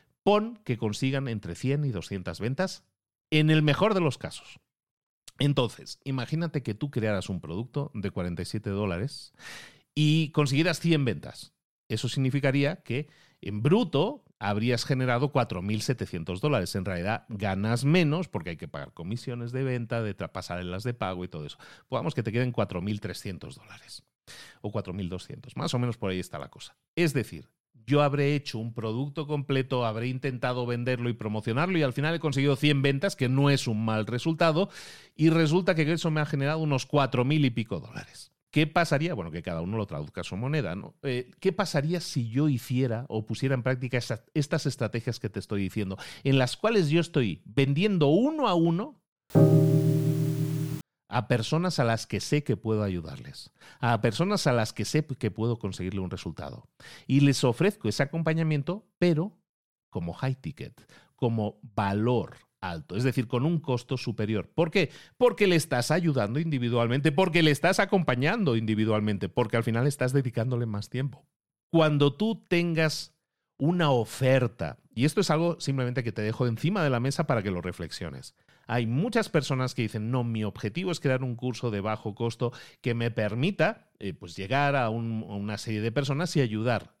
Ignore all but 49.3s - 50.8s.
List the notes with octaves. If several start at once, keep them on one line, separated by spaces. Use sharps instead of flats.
A#2 D#3 E3 C#4 D#4 G4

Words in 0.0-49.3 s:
Pon que consigan entre 100 y 200 ventas en el mejor de los casos. Entonces, imagínate que tú crearas un producto de 47 dólares y consiguieras 100 ventas. Eso significaría que en bruto habrías generado 4.700 dólares. En realidad ganas menos porque hay que pagar comisiones de venta, de pasarelas de pago y todo eso. Podamos que te queden 4.300 dólares o 4.200. Más o menos por ahí está la cosa. Es decir, yo habré hecho un producto completo, habré intentado venderlo y promocionarlo y al final he conseguido 100 ventas, que no es un mal resultado, y resulta que eso me ha generado unos 4.000 y pico dólares. ¿Qué pasaría? Bueno, que cada uno lo traduzca a su moneda, ¿no? Eh, ¿Qué pasaría si yo hiciera o pusiera en práctica estas estrategias que te estoy diciendo, en las cuales yo estoy vendiendo uno a uno